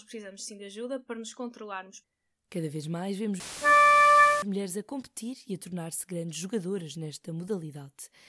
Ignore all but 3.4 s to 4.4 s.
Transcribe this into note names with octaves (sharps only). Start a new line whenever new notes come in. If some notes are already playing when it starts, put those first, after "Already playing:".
D5